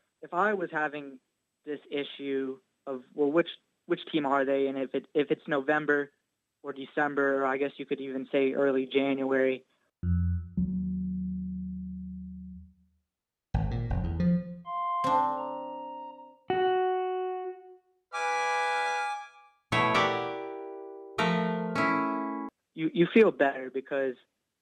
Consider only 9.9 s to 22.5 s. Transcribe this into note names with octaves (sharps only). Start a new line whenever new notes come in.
F2
D#2 F#3
G#1
A#2
F1
E2
F3
F5 C6
C4 D4
A#5
F#4
B4 E5 G#5 D6 F6
B2 A3 E4 C#5
G4 A#4 D5 E5 F#5
F3 A3 A#4
C#4 E4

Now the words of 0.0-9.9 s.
if I was having this issue of well, which which team are they? And if it if it's November or December, or I guess you could even say early January,